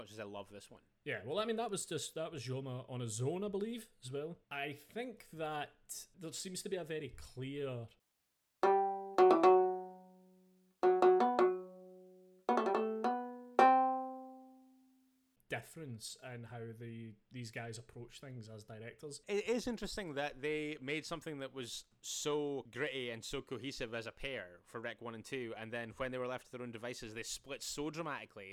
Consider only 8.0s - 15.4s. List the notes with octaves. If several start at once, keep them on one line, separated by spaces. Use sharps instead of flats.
G3
F#3
E3
F#3
F#3
F#3
B3
F#3
B3
A3
G3
A3
B3
C4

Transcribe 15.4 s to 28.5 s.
difference in how the these guys approach things as directors. It is interesting that they made something that was so gritty and so cohesive as a pair for Rec 1 and 2, and then when they were left to their own devices, they split so dramatically